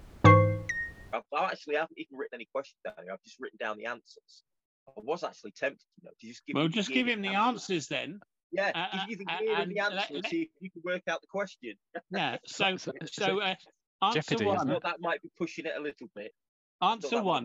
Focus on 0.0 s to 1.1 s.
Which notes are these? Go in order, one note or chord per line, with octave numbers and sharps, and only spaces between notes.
G#2 E3 C5 C#6 C7
A#6